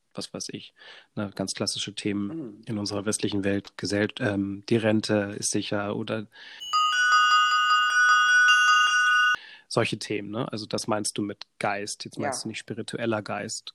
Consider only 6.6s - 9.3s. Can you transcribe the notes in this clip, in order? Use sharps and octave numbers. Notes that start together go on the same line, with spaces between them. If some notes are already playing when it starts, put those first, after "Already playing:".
Already playing: F#7
D#6
F#6
D#6
D#6
D#6
D#6
F#6
D#6
F#6
D#6 F7
D#6
F#6
F#6